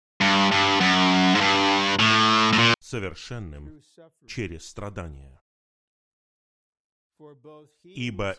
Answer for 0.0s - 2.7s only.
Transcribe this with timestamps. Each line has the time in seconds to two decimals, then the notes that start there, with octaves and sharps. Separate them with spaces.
0.21 G2
0.51 G2
0.80 F#2
1.35 G#2
1.41 G2
1.99 A2
2.53 A2
2.58 A#2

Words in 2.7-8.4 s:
совершенным через страдания. Ибо